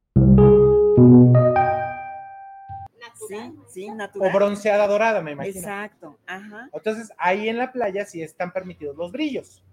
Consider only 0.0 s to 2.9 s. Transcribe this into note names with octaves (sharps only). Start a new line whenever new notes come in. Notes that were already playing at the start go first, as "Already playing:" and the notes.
C2
G#4
B2
D#5
G5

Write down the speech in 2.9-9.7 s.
Sí, sí, O natural. bronceada dorada, me imagino. Exacto, ajá. Entonces, ahí en la playa sí están permitidos los brillos.